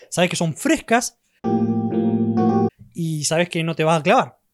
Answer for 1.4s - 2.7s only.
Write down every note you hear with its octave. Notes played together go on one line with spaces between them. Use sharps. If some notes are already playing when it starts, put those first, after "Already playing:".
A2 F3 A#3 G4
A2 F3 A#3
A2 F3 A#3 F#4
G4